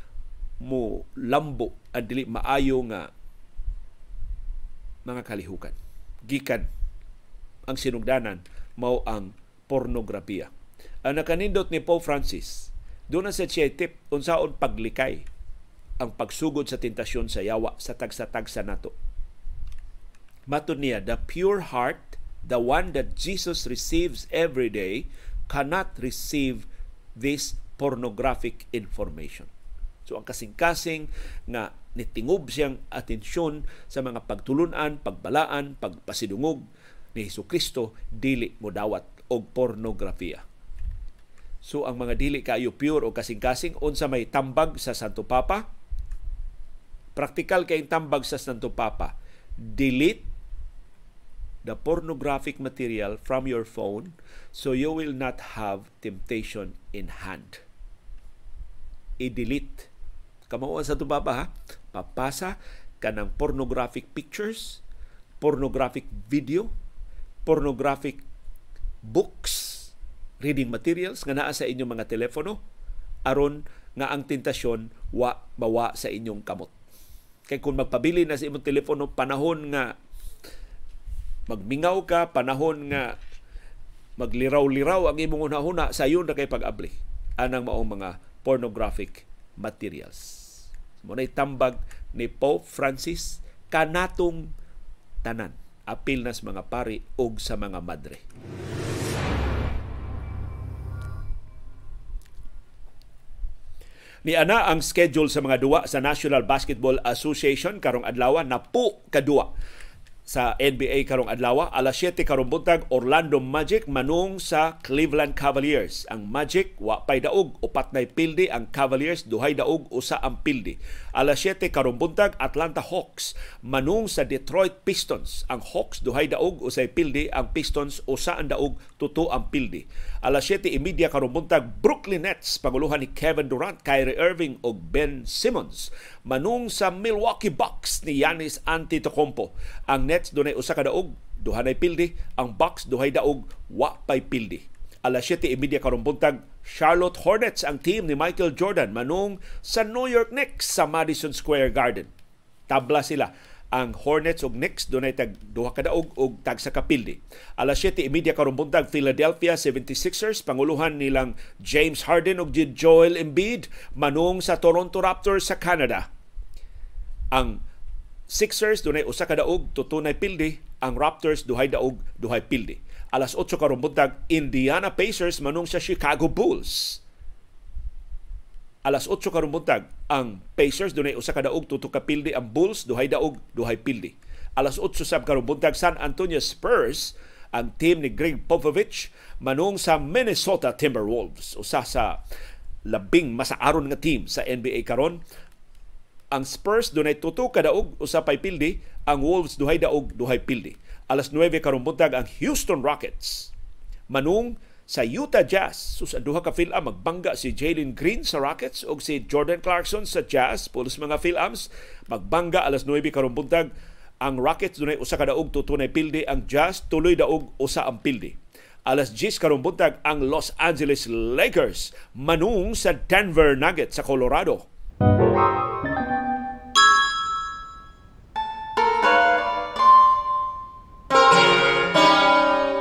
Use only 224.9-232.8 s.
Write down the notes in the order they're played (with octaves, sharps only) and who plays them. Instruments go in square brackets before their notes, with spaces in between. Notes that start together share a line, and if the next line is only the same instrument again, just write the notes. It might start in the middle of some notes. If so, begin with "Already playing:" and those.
[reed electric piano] C2 G2 A#2 B4 D#5 F#5
F4 G4 A4 A#4 C5 C#5
G5 A#5 C6 C#6 D#6 E6
C#6 D#6
C#2 C#4 D#5 A6
B3 G5
[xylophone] C#6 E6 G#6
[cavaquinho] A5
A4 A#4
D#4 B4 C#5 F5
D5
D5 C6
[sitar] C4 A#4
C#3 F3 A#4
G3 C#4 D#4